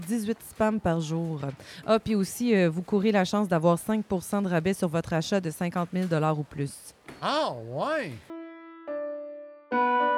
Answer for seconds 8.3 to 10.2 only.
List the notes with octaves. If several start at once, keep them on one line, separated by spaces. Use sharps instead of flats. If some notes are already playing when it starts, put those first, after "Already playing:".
Already playing: E4
D4
B3 B4
D4